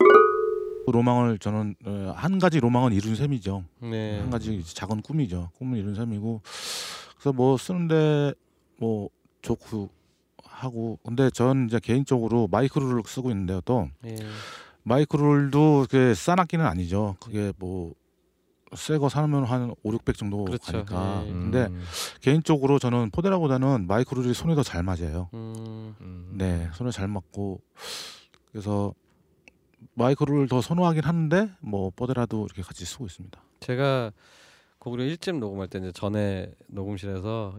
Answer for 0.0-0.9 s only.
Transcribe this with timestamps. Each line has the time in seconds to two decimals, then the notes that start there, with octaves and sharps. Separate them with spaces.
0.01 F#4
0.05 G#4
0.10 C5
0.14 A4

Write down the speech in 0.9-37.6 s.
로망을 저는 어, 한 가지 로망은 이룬 셈이죠. 네. 한 가지 작은 꿈이죠. 꿈을 이룬 셈이고 그래서 뭐 쓰는데 뭐 좋고 하고 근데 전 이제 개인적으로 마이크로를 쓰고 있는데요. 또 예. 마이크로도 그게 싼 악기는 아니죠. 그게 뭐새거 사면 한 5, 600 정도 그렇죠. 가니까. 예. 근데 음, 개인적으로 저는 포데라보다는 마이크로들이 손에 더잘 맞아요. 음. 음. 네, 손에 잘 맞고 그래서 마이크로를 더 선호하긴 하는데 뭐 포데라도 이렇게 같이 쓰고 있습니다. 제가 곡을 일집 녹음할 때 이제 전에 녹음실에서